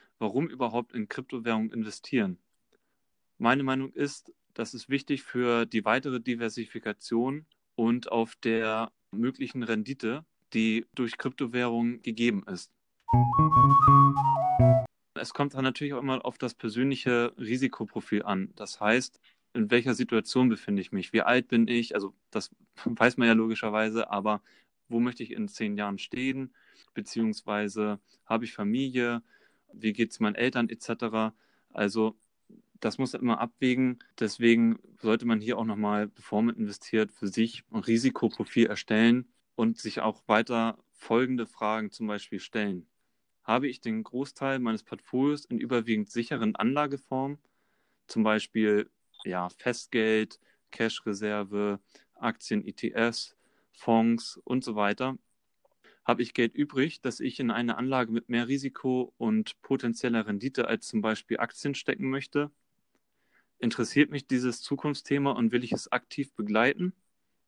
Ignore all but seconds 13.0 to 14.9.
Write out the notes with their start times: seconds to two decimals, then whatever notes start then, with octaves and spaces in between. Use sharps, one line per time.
13.09 A#5
13.14 B2 G#5
13.33 C#6
13.39 D#3
13.51 C#6
13.56 B2
13.63 C#3
13.69 C#6
13.81 D#6
13.87 C#3 C#6
14.17 G#5
14.23 A#5
14.36 E5
14.42 F#5
14.60 B2 E5